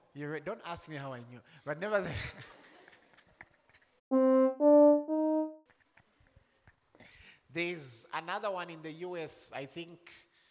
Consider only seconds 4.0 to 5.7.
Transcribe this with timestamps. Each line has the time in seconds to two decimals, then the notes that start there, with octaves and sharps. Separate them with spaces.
4.12 C4
4.61 D4
5.09 D#4